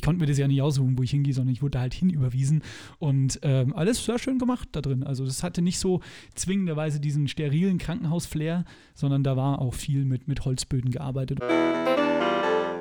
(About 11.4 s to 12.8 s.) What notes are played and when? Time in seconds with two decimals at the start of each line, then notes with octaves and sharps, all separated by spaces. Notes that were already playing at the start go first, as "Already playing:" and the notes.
Already playing: B2
11.48 E2 E4
11.72 E2
11.86 C4
11.95 E2 D4
12.19 G3 F4
12.43 F2 A4